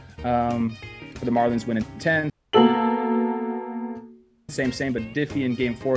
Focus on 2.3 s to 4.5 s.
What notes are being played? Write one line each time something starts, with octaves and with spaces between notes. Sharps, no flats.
A#3 B3 F#4 A4 F#7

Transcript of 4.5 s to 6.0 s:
Same, same, but Diffie in game four.